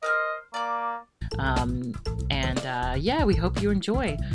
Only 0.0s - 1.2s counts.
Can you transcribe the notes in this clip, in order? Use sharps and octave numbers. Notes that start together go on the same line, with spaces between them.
A#4 C5 D#5 F6
A#3 D5 D6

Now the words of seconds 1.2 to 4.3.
Um, and uh, yeah, we hope you enjoy.